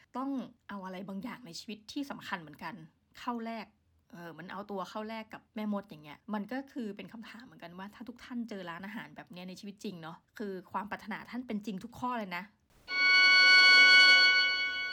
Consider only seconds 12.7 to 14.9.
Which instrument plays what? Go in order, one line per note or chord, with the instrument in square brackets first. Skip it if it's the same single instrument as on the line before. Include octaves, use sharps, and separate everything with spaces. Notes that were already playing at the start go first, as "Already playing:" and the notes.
[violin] C#6 F#6